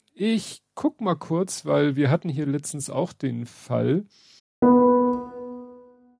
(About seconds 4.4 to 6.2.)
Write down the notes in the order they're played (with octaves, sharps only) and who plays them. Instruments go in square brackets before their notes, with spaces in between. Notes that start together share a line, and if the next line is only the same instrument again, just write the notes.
[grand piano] B3